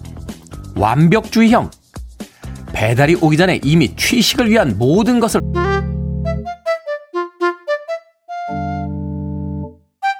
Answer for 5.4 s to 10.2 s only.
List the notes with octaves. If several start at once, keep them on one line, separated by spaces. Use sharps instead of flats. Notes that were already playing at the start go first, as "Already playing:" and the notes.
Already playing: D2 C#3 F3
F4
G4
E5
F5
E5
D5
F4
F4
D5
E5
F5
E2 D3 G3 D4
G5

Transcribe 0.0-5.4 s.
완벽주의형, 배달이 오기 전에 이미 취식을 위한 모든 것을